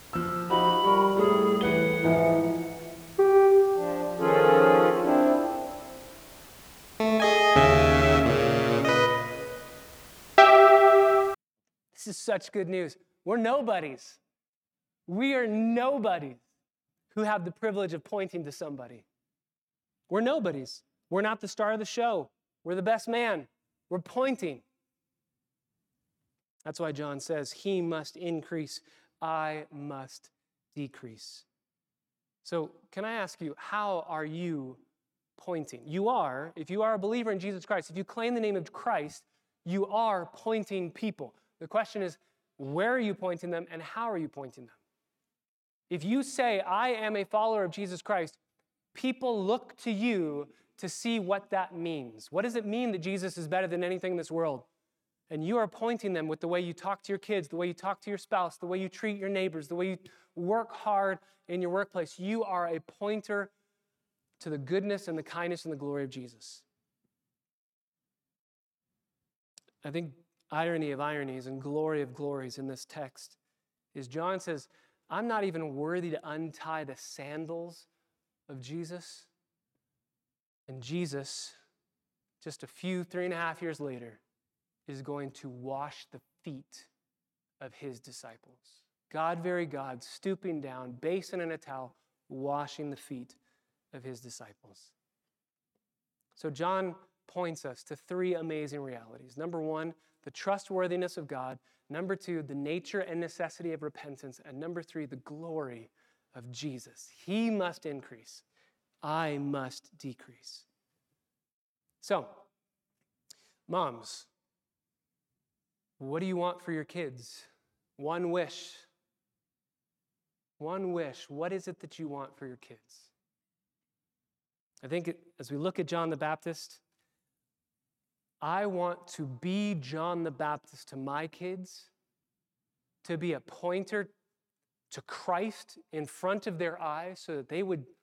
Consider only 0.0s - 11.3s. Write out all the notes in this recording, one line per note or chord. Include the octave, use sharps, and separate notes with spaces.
F3 E6
F3 D#4 F#4 G4 B5
G3 A#4 C#6
A2 G3 G#4 A4
E3 B4 F#5 G7
G#2 E3 F3
G4
F3 D4
D#3 F3 C#4 F4 G#4 A4
C4 D4 E4
A3
G#4 D#5 G#5
D#2 C#3 E5
A#2 C#3
B4 D#5
G4 E5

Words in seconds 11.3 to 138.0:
This is such good news. We're nobodies. We are nobodies who have the privilege of pointing to somebody. We're nobodies. We're not the star of the show. We're the best man. We're pointing. That's why John says, He must increase, I must decrease. So, can I ask you, how are you pointing? You are, if you are a believer in Jesus Christ, if you claim the name of Christ, you are pointing people. The question is, where are you pointing them and how are you pointing them? If you say, I am a follower of Jesus Christ, people look to you to see what that means. What does it mean that Jesus is better than anything in this world? And you are pointing them with the way you talk to your kids, the way you talk to your spouse, the way you treat your neighbors, the way you work hard in your workplace. You are a pointer to the goodness and the kindness and the glory of Jesus. I think irony of ironies and glory of glories in this text is John says, I'm not even worthy to untie the sandals of Jesus. And Jesus, just a few, three and a half years later, is going to wash the feet of his disciples. God, very God, stooping down, basin and a towel, washing the feet of his disciples. So, John points us to three amazing realities. Number one, the trustworthiness of God. Number two, the nature and necessity of repentance. And number three, the glory of Jesus. He must increase, I must decrease. So, moms, what do you want for your kids? One wish. One wish. What is it that you want for your kids? I think as we look at John the Baptist, I want to be John the Baptist to my kids, to be a pointer to Christ in front of their eyes so that they would